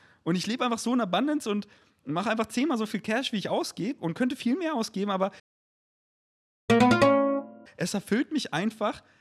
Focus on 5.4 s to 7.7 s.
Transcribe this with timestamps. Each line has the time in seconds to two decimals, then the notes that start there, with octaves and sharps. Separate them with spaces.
6.70 A#3
6.80 B3
6.91 F4
7.02 C#4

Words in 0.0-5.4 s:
Und ich lebe einfach so in Abundance und mache einfach zehnmal so viel Cash, wie ich ausgebe und könnte viel mehr ausgeben, aber